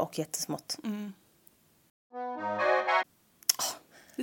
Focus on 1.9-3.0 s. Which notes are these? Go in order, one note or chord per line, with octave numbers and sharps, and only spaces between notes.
B3
G#2 D#4
F#4 C5 D5 D#5 G#5
E5 F#5 G#5 A#5 C6 C#6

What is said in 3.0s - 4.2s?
Det